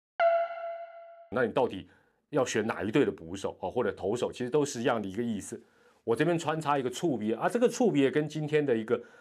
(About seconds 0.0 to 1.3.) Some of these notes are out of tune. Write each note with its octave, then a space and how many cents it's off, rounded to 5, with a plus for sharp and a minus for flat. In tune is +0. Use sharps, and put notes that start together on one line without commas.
E5 +40